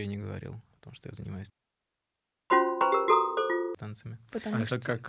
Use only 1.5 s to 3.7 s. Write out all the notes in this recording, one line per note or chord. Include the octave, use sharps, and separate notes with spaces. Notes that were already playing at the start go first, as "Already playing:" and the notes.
C#4 F4 F#4 C5 B5 C6
B4 C5 G5 A#5 B5 C#6
G4 A#4
F#4 A4 A#5 D#6
A4 C5 D6
F4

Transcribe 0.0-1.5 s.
я не говорил о том, что я занимаюсь